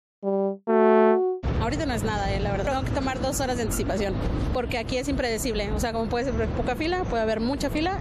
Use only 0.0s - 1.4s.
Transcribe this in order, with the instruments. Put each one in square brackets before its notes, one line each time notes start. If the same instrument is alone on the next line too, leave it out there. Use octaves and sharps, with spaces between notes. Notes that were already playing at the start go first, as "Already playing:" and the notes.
[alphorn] G3
[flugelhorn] A3 [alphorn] F#4